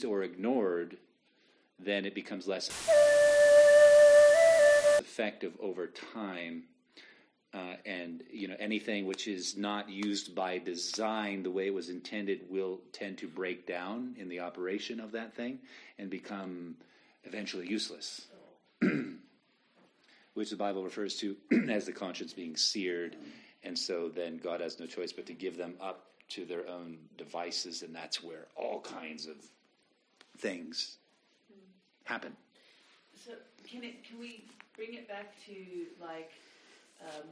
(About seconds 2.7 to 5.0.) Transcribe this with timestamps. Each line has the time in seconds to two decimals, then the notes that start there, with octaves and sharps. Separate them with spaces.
2.88 E5
2.93 D5
4.34 E5
4.59 D5
4.83 D5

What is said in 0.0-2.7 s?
or ignored, then it becomes less